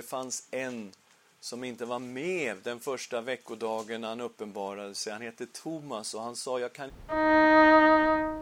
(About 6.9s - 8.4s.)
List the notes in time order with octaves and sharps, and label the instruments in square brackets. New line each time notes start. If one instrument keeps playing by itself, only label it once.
[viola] D#4